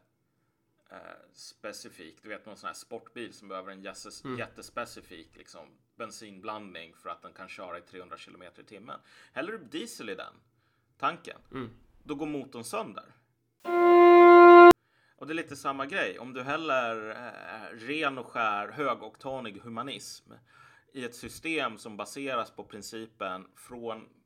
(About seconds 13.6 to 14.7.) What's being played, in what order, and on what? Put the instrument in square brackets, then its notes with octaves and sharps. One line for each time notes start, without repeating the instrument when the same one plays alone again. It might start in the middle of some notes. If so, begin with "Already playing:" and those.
[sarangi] F4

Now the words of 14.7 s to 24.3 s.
Och det är lite samma grej. Om du häller eh, ren och skär högoktanig humanism i ett system som baseras på principen från